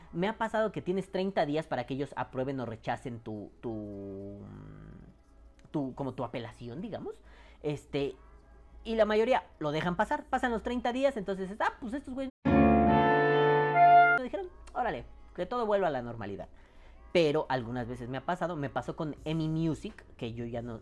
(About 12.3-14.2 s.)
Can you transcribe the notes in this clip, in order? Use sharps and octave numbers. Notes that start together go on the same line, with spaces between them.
D2 C#4 D4 F4
D3 B3 A4
F5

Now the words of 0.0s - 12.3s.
Me ha pasado que tienes 30 días para que ellos aprueben o rechacen tu, tu, tu como tu apelación, digamos. Este, y la mayoría lo dejan pasar, pasan los 30 días, entonces, ah, pues estos güeyes